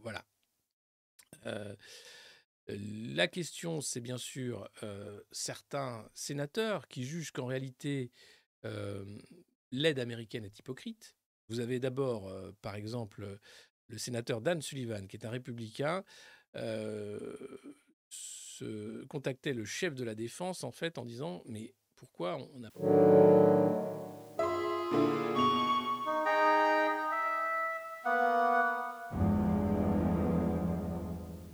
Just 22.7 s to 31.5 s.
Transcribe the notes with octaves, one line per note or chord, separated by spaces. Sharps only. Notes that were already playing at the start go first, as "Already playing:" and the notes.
A2 D3 D#3 F#3
F4 G#4 E5 C6
A#2 D3 E4
B2 C#6 F7
D#4
D#4 G#4 G5 A#5
E5
A#3 B3 F#5
G1 E2 G2 F3 G#3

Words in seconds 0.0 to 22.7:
Voilà. Euh, La question, c'est bien sûr certains sénateurs qui jugent qu'en réalité, l'aide américaine est hypocrite. Vous avez d'abord, par exemple, le sénateur Dan Sullivan, qui est un républicain, se contactait le chef de la défense en fait en disant mais pourquoi on n'a